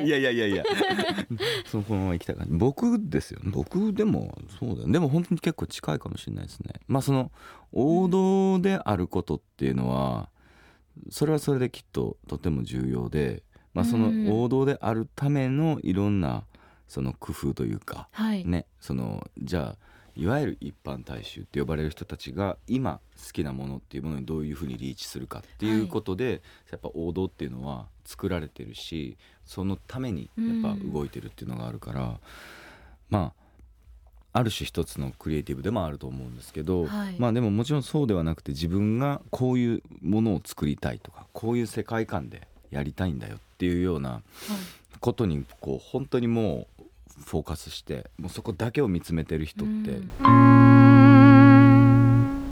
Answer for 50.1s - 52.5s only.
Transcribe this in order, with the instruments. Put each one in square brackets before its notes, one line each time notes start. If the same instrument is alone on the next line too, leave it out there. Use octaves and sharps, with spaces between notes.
[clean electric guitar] A#2 C6 [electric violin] C#4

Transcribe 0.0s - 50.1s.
いやいやいやいや。そのこのまま行きたい感じ。僕ですよ。僕でもそうだよ。でも本当に結構近いかもしれないですね。まあその王道であることっていうのはそれはそれできっととても重要でまあそうん。の王道であるためのいろんなその工夫というかはい、ね。そのじゃあいわゆる一般大衆って呼ばれる人たちが今好きなものっていうものにどういうふうにリーチするかっていうことで、やっぱ王道っていうのは作られてるしそのためにやっぱ動いてるっていうのがあるから、まあある種一つのクリエイティブでもあると思うんですけど、はい。まあでももちろんそうではなくて自分がこういうものを作りたいとかこういう世界観でやりたいんだよっていうようなことにこう本当にもうフォーカスしてもうそこだけを見つめてる人って、うん。